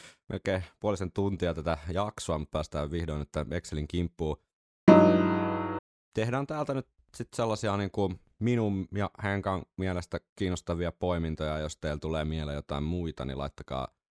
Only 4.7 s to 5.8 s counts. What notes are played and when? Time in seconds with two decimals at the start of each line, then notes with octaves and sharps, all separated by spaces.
4.88 G2 E3 F#3 G#3 D#4